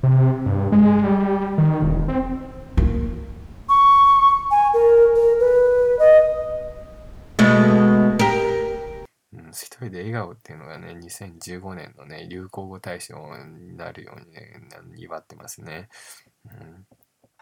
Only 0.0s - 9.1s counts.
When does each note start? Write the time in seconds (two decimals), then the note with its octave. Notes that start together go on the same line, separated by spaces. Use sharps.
0.03 C3
0.46 G2
0.72 G#3
1.03 G3
1.58 D#3
1.82 E1
2.08 C4
2.77 A#3
3.69 C#6
4.51 G#5
4.73 A#4
5.15 A#4
5.40 B4
5.99 D#5
7.39 B2 G#3 A3
8.19 G4 A#4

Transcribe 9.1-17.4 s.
うん、一人で笑顔っていうのがね、2015年のね、流行語大賞になるようにね、祝ってますね。うん